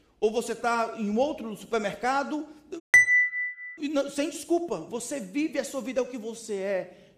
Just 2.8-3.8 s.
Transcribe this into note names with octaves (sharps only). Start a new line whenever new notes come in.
B6